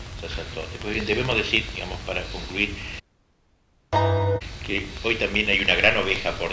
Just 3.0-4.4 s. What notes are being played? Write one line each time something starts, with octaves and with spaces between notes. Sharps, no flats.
G2 E3 D#4 B4 A#5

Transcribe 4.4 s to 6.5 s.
que hoy también hay una gran oveja